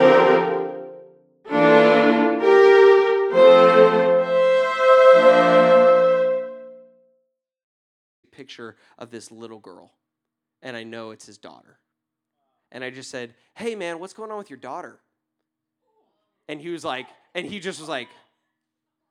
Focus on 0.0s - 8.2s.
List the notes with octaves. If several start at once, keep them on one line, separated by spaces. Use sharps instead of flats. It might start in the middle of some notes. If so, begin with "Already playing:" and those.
Already playing: D3 F3 C4 G4 A#4
E3 A#3 D4 F4 A4
G4 A#4
F3 A3 C4 A4 C5
C5 E5
F3 A#3 D4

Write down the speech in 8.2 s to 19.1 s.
picture of this little girl. And I know it's his daughter. And I just said, hey, man, what's going on with your daughter? And he was like, and he just was like,